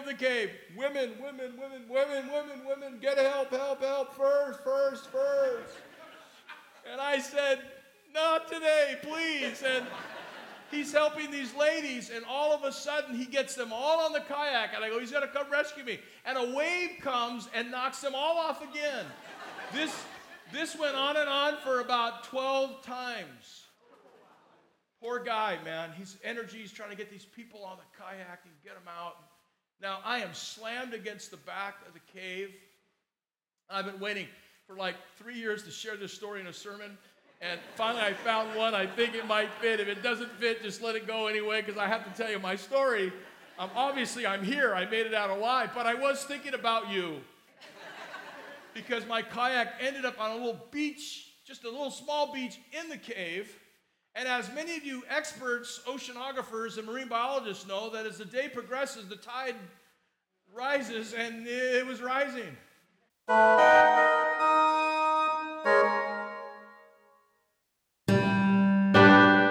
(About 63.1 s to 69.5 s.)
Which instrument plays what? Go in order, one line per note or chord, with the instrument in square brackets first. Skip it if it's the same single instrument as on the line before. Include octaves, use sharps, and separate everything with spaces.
[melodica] A3 B4
D#4 D#5 F#5 G5
A#4 D#5
D#4 D#6
G#3 A#4 C#5
[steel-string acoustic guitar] G3
[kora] D4 G4 B4